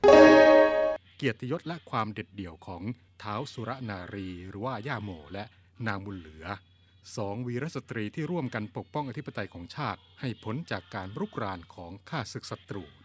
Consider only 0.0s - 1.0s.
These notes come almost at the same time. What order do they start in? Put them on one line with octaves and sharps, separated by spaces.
G#4 C#5 D#4